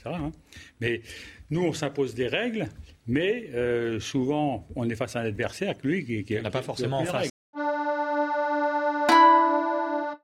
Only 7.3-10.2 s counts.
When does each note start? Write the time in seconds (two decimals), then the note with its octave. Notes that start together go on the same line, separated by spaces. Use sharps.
7.56 D4
9.09 E4 B5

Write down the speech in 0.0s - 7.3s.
Hein. Mais nous, on s'impose des règles, mais euh, souvent, on est face à un adversaire, lui, qui n'a pas forcément en face.